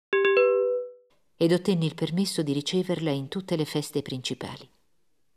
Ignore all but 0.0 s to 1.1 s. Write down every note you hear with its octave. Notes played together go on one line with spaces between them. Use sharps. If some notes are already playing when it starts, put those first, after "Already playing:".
G4
G4
B4